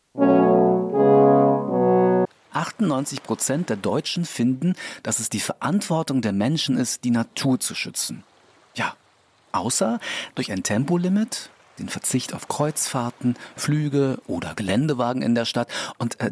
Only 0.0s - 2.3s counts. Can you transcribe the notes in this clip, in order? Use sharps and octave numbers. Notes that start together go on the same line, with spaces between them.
B2 F#3 A3 C#4
C#3 G#3 B3 G#4
B2 F#3 B3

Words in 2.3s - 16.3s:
98 Prozent der Deutschen finden, dass es die Verantwortung der Menschen ist, die Natur zu schützen. Ja, außer durch ein Tempolimit, den Verzicht auf Kreuzfahrten, Flüge oder Geländewagen in der Stadt und äh,